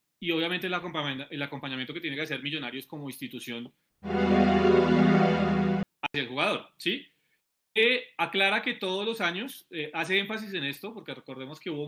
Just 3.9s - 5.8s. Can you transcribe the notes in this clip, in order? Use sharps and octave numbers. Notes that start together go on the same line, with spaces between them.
E2 G3 G#3 B3 F#4 F5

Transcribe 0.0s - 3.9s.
y obviamente el acompañamiento, el acompañamiento que tiene que hacer Millonarios como institución